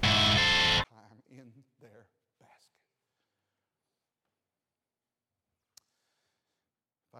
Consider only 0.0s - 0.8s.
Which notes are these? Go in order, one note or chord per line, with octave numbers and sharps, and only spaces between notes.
G#2 E4
A4 C5